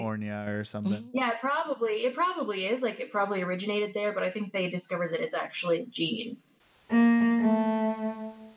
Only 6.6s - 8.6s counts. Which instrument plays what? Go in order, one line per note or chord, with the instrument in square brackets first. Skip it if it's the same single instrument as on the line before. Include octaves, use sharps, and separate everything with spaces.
[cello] A#3
A3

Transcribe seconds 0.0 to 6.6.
California, or something. Yeah, it probably it probably is like it probably originated there, but I think they discovered that it's actually a gene,